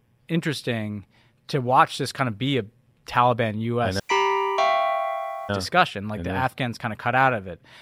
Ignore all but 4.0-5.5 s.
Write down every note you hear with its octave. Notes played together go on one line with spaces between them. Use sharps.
G4 A#5 B5 B6 D7
E5 F5 G5 C#6